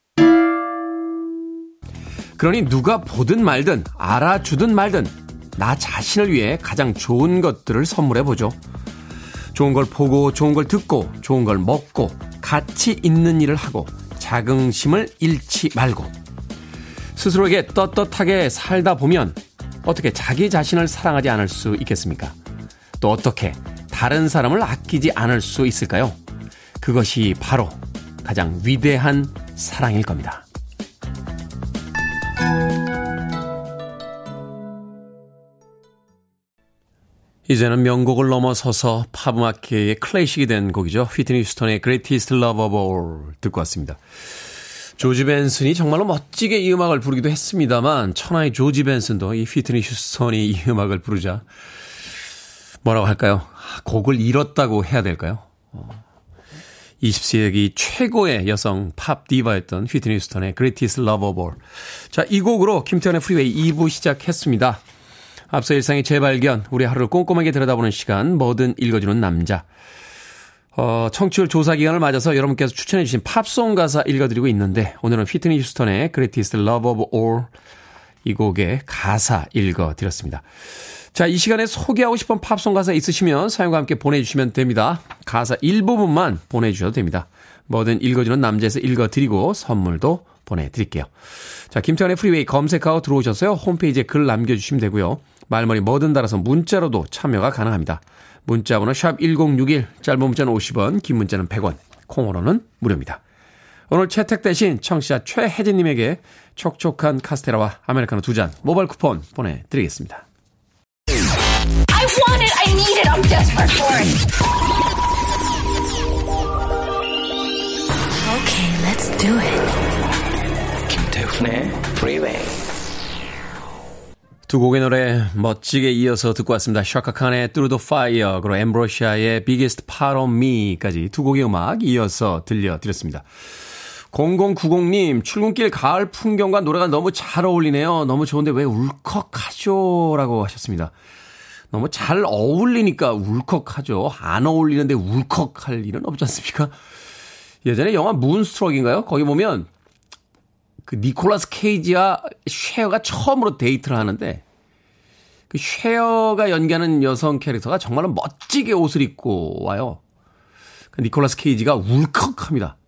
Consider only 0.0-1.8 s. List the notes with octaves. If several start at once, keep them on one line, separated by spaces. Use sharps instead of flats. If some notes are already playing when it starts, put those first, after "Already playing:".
E4 D5 F5 D6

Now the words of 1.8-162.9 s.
그러니 누가 보든 말든 알아주든 말든 나 자신을 위해 가장 좋은 것들을 선물해보죠. 좋은 걸 보고 좋은 걸 듣고 좋은 걸 먹고 가치 있는 일을 하고 자긍심을 잃지 말고 스스로에게 떳떳하게 살다 보면 어떻게 자기 자신을 사랑하지 않을 수 있겠습니까? 또 어떻게 다른 사람을 아끼지 않을 수 있을까요? 그것이 바로 가장 위대한 사랑일 겁니다. 이제는 명곡을 넘어서서 팝음악계의 클래식이 된 곡이죠. 휘트니 휴스턴의 Greatest Love of All 듣고 왔습니다. 조지 벤슨이 정말로 멋지게 이 음악을 부르기도 했습니다만 천하의 조지 벤슨도 이 휘트니 휴스턴이 이 음악을 부르자 뭐라고 할까요? 곡을 잃었다고 해야 될까요? 20세기 최고의 여성 팝 디바였던 휘트니 휴스턴의 Greatest Love of All. 자, 이 곡으로 김태훈의 프리웨이 2부 시작했습니다. 앞서 일상의 재발견, 우리 하루를 꼼꼼하게 들여다보는 시간, 뭐든 읽어주는 남자. 어, 청취율 조사 기간을 맞아서 여러분께서 추천해주신 팝송 가사 읽어드리고 있는데, 오늘은 휘트니 휴스턴의 Greatest Love of All 이 곡의 가사 읽어드렸습니다. 자, 이 시간에 소개하고 싶은 팝송 가사 있으시면 사연과 함께 보내주시면 됩니다. 가사 일부분만 보내주셔도 됩니다. 뭐든 읽어주는 남자에서 읽어드리고 선물도 보내드릴게요. 자, 김태훈의 프리웨이 검색하고 들어오셨어요. 홈페이지에 글 남겨주시면 되고요. 말머리 뭐든 달아서 문자로도 참여가 가능합니다. 문자 번호 샵 1061, 짧은 문자는 50원, 긴 문자는 100원, 콩으로는 무료입니다. 오늘 채택되신 청취자 최혜진님에게 촉촉한 카스테라와 아메리카노 두 잔 모바일 쿠폰 보내드리겠습니다. I want it. I need it. I'm desperate for it. Okay, let's do it. 김태훈의 Freeway. 두 곡의 노래 멋지게 이어서 듣고 왔습니다. 샤카칸의 Through the Fire, 그리고 엠브로시아의 Biggest Part of Me까지 두 곡의 음악 이어서 들려드렸습니다. 0090님, 출근길 가을 풍경과 노래가 너무 잘 어울리네요. 너무 좋은데 왜 울컥하죠? 라고 하셨습니다. 너무 잘 어울리니까 울컥하죠. 안 어울리는데 울컥할 일은 없지 않습니까? 예전에 영화 문스트럭인가요? 거기 보면 그 니콜라스 케이지와 쉐어가 처음으로 데이트를 하는데 그 쉐어가 연기하는 여성 캐릭터가 정말로 멋지게 옷을 입고 와요. 그 니콜라스 케이지가 울컥합니다.